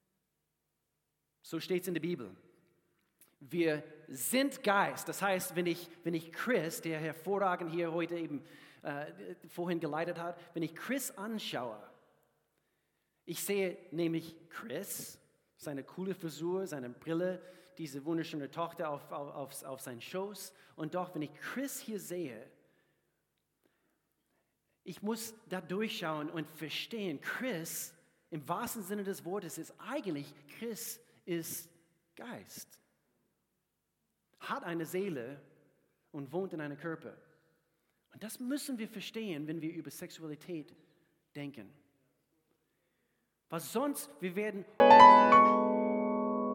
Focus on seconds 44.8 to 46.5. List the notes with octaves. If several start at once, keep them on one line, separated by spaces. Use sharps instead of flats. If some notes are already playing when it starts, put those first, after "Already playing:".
Already playing: D3 G#3 B3 F#4 B4 C#5
A5
B5
C#6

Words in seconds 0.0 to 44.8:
So steht es in der Bibel. Wir sind Geist. Das heißt, wenn ich, wenn ich Chris, der hervorragend hier heute eben äh, vorhin geleitet hat, wenn ich Chris anschaue, ich sehe nämlich Chris, seine coole Frisur, seine Brille, diese wunderschöne Tochter auf, auf, auf, seinen Schoß. Und doch, wenn ich Chris hier sehe, ich muss da durchschauen und verstehen, Chris, im wahrsten Sinne des Wortes, ist eigentlich, Chris ist Geist, hat eine Seele und wohnt in einem Körper. Und das müssen wir verstehen, wenn wir über Sexualität denken. Was sonst, wir werden